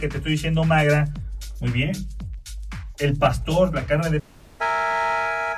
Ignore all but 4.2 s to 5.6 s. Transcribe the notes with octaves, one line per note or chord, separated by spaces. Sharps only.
A#4 E5 G#5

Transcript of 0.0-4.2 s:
que te estoy diciendo magra muy bien. El pastor, la carne de